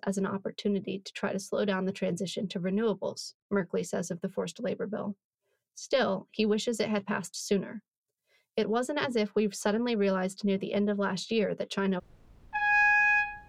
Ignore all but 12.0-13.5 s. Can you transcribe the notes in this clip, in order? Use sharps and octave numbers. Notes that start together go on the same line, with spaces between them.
G#5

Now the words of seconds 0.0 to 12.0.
as an opportunity to try to slow down the transition to renewables, Merkley says of the forced labor bill. Still, he wishes it had passed sooner. It wasn't as if we suddenly realized near the end of last year that China